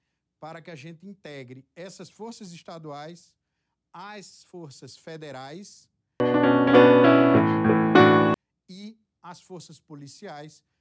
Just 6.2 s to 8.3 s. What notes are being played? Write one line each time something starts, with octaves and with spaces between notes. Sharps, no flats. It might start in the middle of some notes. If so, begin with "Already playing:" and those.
Already playing: B2 B3 D4
D4
B2 C#4
C#4
B2 B3 D4
B2 C#4 E4
A2 E3
A2 E3
A2 E3 D4 F#4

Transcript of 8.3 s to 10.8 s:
e as forças policiais